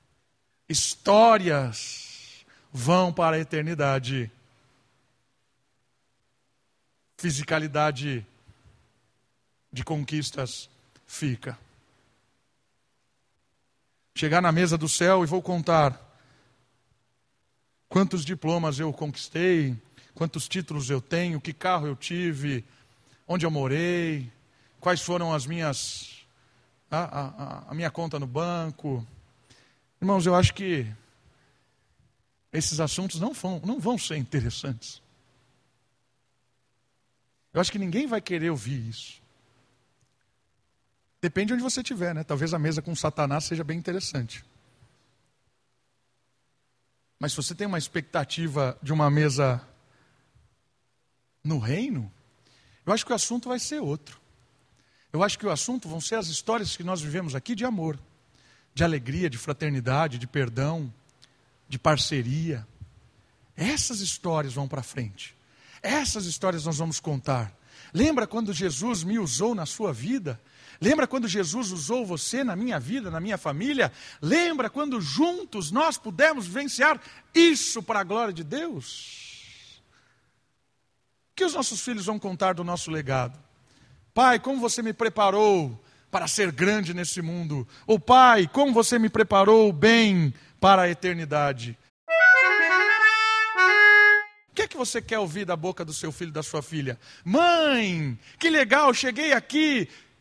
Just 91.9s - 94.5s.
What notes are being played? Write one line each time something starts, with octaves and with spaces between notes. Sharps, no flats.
E5
F#5
C5
F#4
G#4
E4
F#4
G#4
A4
A4
F#4
G#4